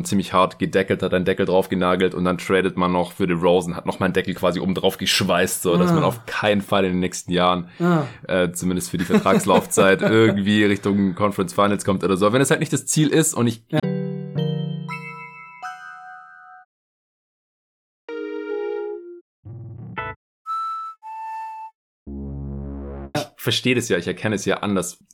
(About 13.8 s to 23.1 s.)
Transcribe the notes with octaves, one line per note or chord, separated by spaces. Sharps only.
D3 F#3 G4 B4
D3 F3 A#4 G7
B5 E6 C7 C#7 E7
F#5 D#6 E6 F#6 G6
D#4 G#4 A#4
F4 G#4
G#2 B2
A#2 D#3 F#3
C#2 G2 B2 A4 B4 E5
E6
A5
C#2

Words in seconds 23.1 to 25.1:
ich verstehe das ja, ich erkenne es ja an, dass